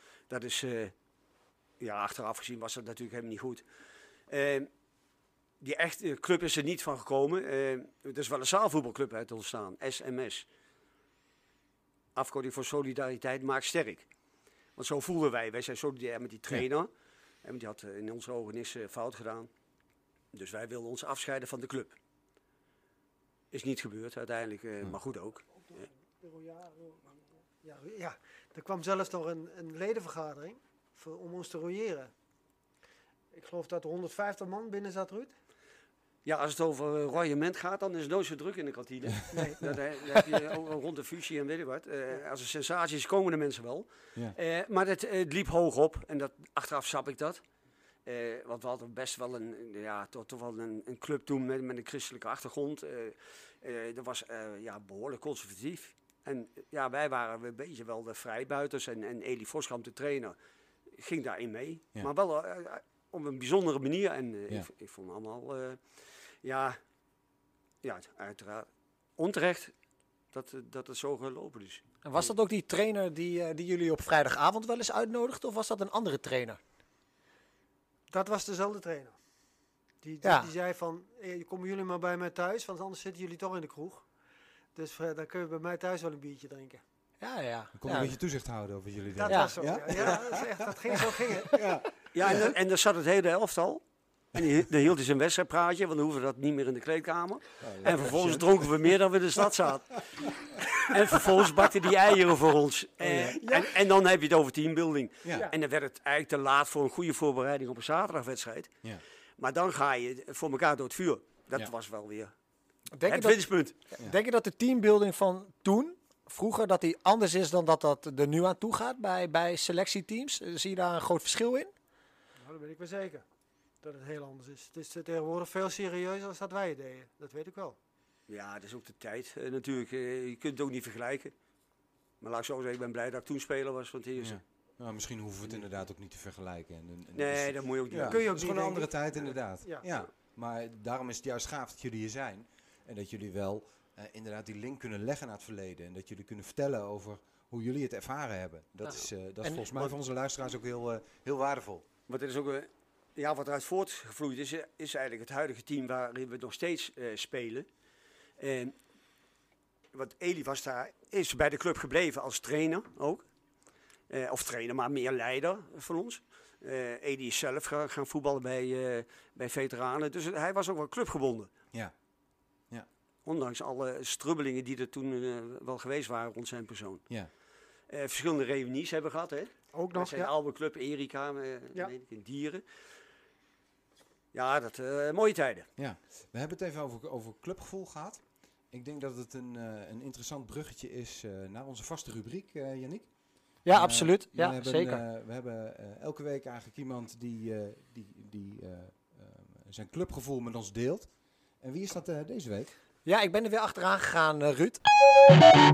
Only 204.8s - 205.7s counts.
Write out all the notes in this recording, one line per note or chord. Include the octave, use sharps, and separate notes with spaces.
G#5
C#5
C#5
D#3 F#3
D#4 E5 F#5
D3 D4 F#4 A#5